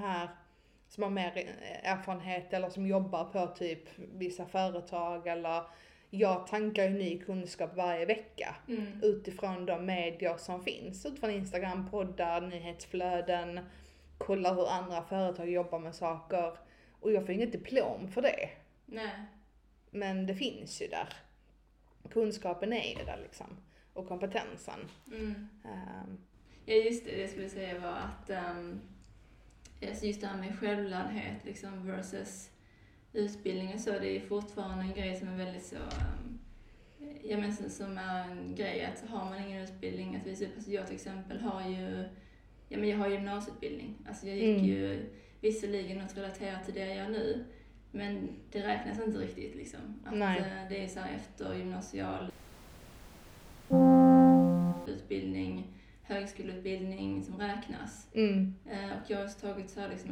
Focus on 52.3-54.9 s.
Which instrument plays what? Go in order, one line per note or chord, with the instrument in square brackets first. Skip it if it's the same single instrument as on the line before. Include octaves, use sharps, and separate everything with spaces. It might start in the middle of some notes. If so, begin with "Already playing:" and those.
[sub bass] F3 [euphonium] C4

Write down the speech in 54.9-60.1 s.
utbildning, högskoleutbildning som räknas. mm, Eh, Och jag har också tagit så här liksom